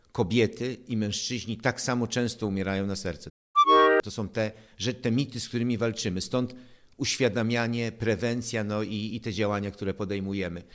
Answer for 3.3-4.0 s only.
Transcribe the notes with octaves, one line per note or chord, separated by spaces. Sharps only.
D6
D#4 G4 A#4 C#6